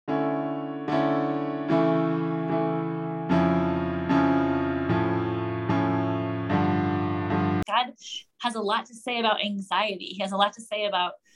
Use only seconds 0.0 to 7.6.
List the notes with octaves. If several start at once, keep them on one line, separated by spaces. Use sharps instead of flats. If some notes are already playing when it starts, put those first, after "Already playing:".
D3 A3 C#4 E4
D3 A3 C#4 E4
C#3 E3 A3 E4
C#3 E3 A3 E4
F2 C#3 F3 C#4 E4
F2 C#3 F3 C#4 E4
A2 F3 C#4 E4
A2 F3 C#4 E4
G2 D3 F3
G2 D3 F3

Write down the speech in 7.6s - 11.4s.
God has a lot to say about anxiety. He has a lot to say about